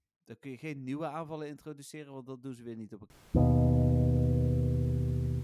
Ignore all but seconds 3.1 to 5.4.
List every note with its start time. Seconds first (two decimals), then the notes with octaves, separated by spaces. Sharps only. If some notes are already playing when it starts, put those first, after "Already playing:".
3.34 D#2 B2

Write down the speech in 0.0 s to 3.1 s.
dan kun je geen nieuwe aanvallen introduceren, want dat doen ze weer niet op een